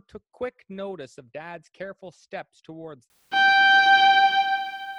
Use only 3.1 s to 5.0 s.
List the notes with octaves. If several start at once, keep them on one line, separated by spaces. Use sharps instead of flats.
G5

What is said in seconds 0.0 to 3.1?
took quick notice of Dad's careful steps towards